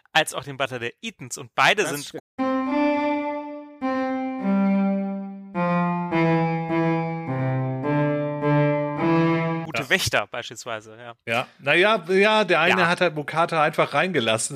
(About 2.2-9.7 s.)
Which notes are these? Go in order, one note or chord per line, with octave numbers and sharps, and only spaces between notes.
C4
D4
C4
G3
F3
E3
E3
C3
D3
D3
E3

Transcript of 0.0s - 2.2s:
als auch den Butler der Eatons und beide Das sind stimmt.